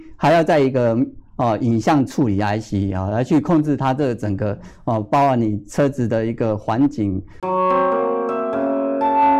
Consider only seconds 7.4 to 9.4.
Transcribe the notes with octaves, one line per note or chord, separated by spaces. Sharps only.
F#3
C4
A#3
E5
C#3
A5
C#3